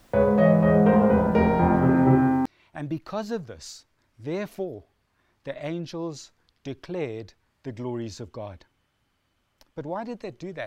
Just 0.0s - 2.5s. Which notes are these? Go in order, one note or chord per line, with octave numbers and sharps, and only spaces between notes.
G#2 B4 C#5
E3 C#5 D#5
G#2 C#5 D#5
A1 A#4 C5
A#4
F1 B4
F1 A#4
F2
C3
C3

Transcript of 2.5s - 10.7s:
And because of this, therefore, the angels declared the glories of God. But why did they do that?